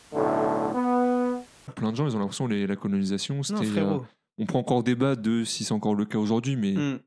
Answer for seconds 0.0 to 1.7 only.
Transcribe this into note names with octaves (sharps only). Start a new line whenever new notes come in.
B1 A2 D3 A3
B3